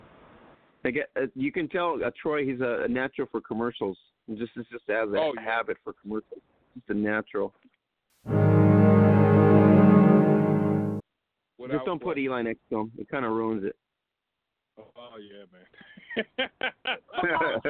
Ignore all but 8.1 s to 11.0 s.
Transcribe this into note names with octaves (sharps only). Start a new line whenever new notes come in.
G#2 D3 D#3 F#3 G#3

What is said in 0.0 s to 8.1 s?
I get, uh, you can tell uh, Troy he's a, a natural for commercials. Just just as a Oh, yeah. habit for commercials. Just a natural.